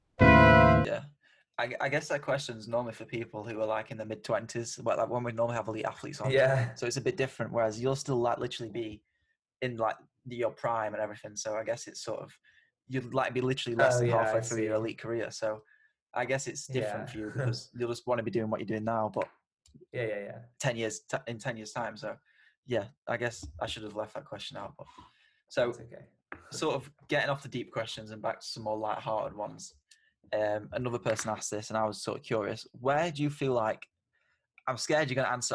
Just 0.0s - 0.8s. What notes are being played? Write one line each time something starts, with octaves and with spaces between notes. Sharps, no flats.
D#2 A2 C#3 B4 C5 E5 F5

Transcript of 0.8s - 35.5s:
Yeah. I, I, guess that question is normally for people who are like in the mid twenties, well, like when we normally have elite athletes on. Yeah. So it's a bit different. Whereas you'll still like literally be in like your prime and everything. So I guess it's sort of you'd like be literally less oh, than yeah, halfway through your elite career. So I guess it's different yeah. for you because you'll just want to be doing what you're doing now. But yeah, yeah, yeah. Ten years t- in ten years time. So yeah, I guess I should have left that question out. But so okay. sort of getting off the deep questions and back to some more light-hearted ones. Um, another person asked this, and I was sort of curious. Where do you feel like? I'm scared you're going to answer